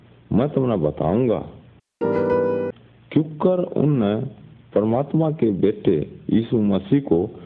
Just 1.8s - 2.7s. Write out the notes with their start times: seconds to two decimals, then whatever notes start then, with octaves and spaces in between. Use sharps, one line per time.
2.01 G#2 E3 G3 B3 D4 A#4
2.15 B4
2.30 B4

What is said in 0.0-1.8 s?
मैं तुम्हें बताऊँगा